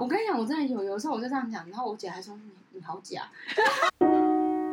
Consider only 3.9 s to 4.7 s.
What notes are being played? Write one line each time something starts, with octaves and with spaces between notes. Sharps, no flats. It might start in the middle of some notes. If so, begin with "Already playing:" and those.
D#4 F#4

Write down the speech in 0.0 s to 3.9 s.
我跟你讲，我真的有有时候我就这样讲，然后我姐还说你你好假。